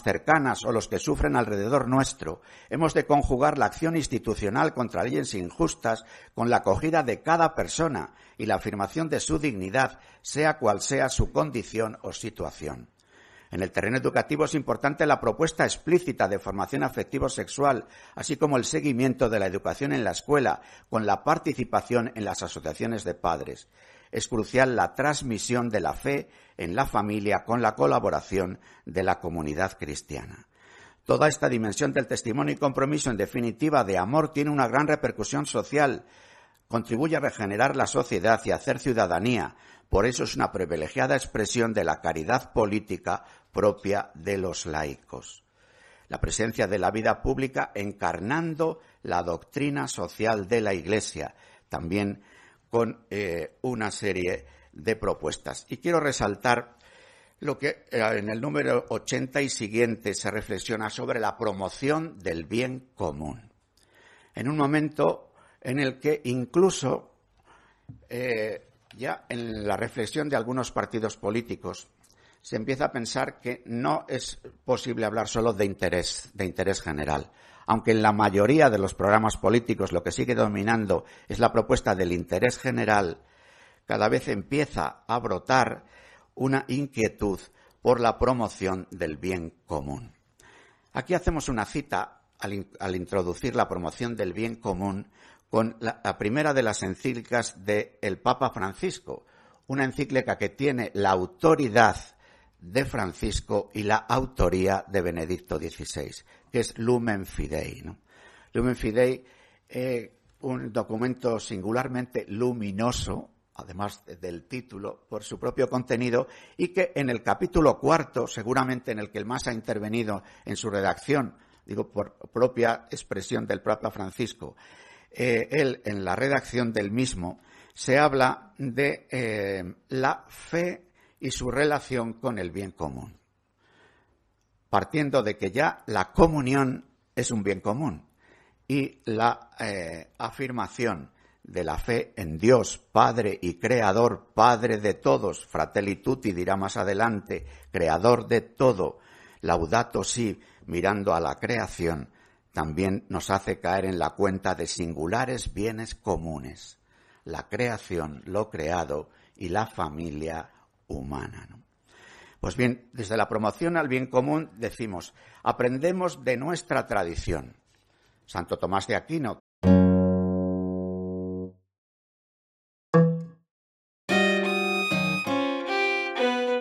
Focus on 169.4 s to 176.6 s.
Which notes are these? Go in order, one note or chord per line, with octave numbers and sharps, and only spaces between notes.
F#2 C#4
E3
G3 F4 F#4 D#5
D#6
F#2 D#3 D#4
C#4 F4 C5
G4
B3 B4